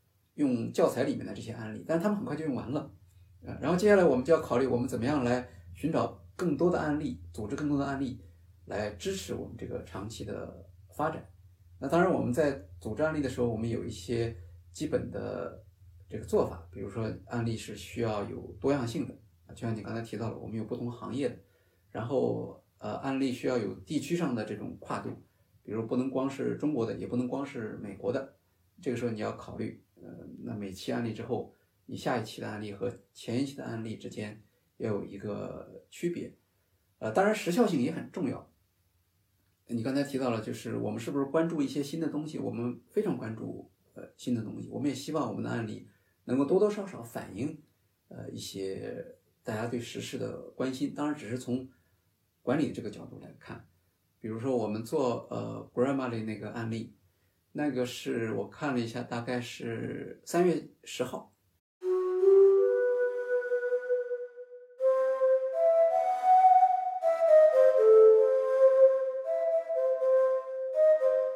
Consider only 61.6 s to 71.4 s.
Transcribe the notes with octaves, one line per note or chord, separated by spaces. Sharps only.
F#4
G4
B4
C5
E5
F#5
E5
D#5
C5
A4
C5
E5
E5
C5
C5
D#5
C5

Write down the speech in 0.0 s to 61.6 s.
用教材里面的这些案例，但是他们很快就用完了，呃，然后接下来我们就要考虑我们怎么样来寻找更多的案例，组织更多的案例来支持我们这个长期的发展。那当然我们在组织案例的时候，我们有一些基本的这个做法，比如说案例是需要有多样性的，就像你刚才提到了，我们有不同行业的，然后呃案例需要有地区上的这种跨度。比如不能光是中国的，也不能光是美国的，这个时候你要考虑，呃，那每期案例之后，你下一期的案例和前一期的案例之间要有一个区别，呃，当然时效性也很重要。你刚才提到了，就是我们是不是关注一些新的东西？我们非常关注呃新的东西，我们也希望我们的案例能够多多少少反映呃一些大家对时事的关心。当然，只是从管理这个角度来看。比如说我们做呃 Grammarly 那个案例，那个是我看了一下，大概是三月十号，